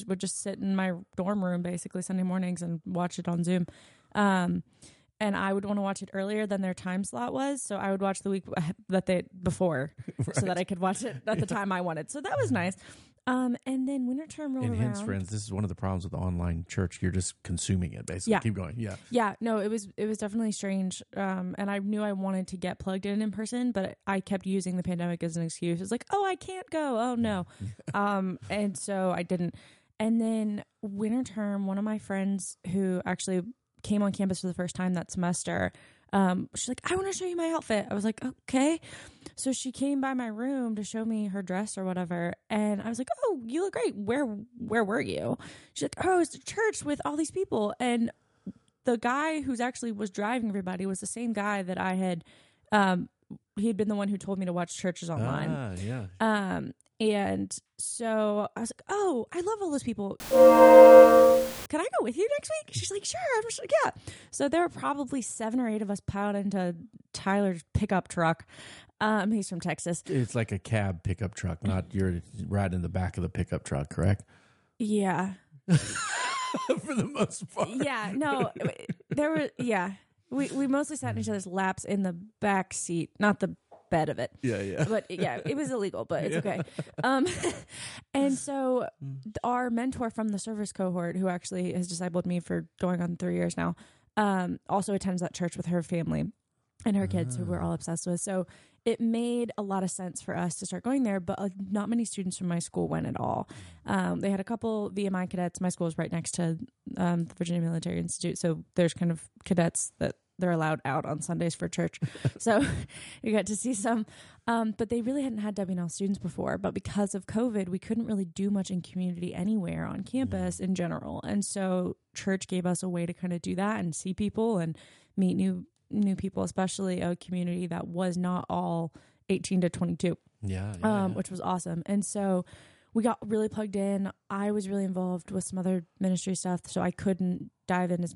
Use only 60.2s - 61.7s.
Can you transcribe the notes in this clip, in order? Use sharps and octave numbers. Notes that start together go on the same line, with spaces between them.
A#3 D#4 C5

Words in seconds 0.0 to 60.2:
Would just sit in my dorm room basically Sunday mornings and watch it on Zoom. Um, and I would want to watch it earlier than their time slot was, so I would watch the week that they before, so that I could watch it at the time I wanted. So that was nice. Um, and then winter term rolled And hence, around. friends, this is one of the problems with the online church. You're just consuming it, basically. Yeah. Keep going. Yeah. Yeah, no, it was it was definitely strange. Um, and I knew I wanted to get plugged in in person, but I kept using the pandemic as an excuse. It's like, oh, I can't go. Oh no, um, and so I didn't. And then winter term, one of my friends who actually came on campus for the first time that semester, um, she's like, I want to show you my outfit. I was like, okay. So she came by my room to show me her dress or whatever, and I was like, "Oh, you look great. Where where were you?" She's like, "Oh, it's a church with all these people." And the guy who's actually was driving everybody was the same guy that I had. Um, he had been the one who told me to watch churches online. Ah, yeah. Um, and so I was like, "Oh, I love all those people.